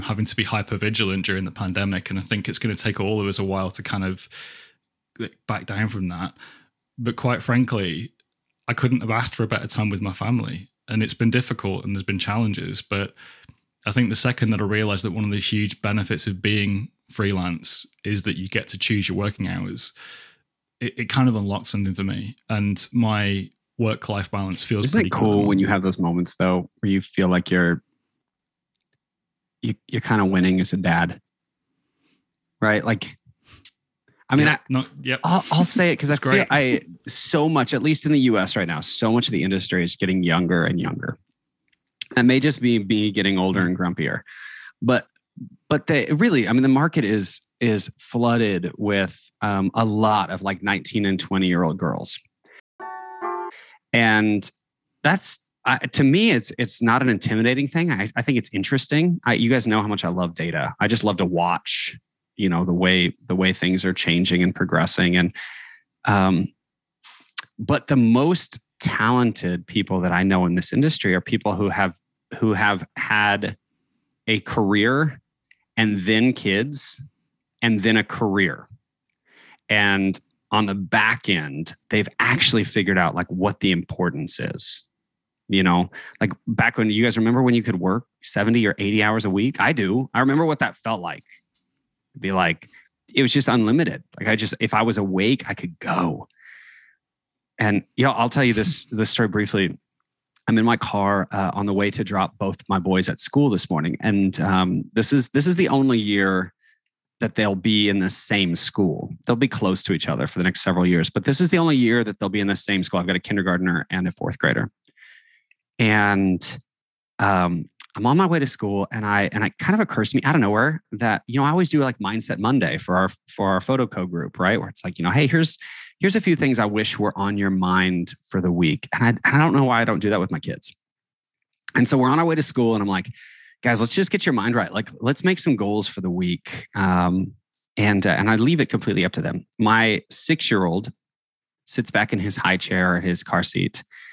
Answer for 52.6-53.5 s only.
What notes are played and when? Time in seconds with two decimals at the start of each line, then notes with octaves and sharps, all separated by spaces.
52.80 F#4 A5
53.21 F4 G4 A4 D6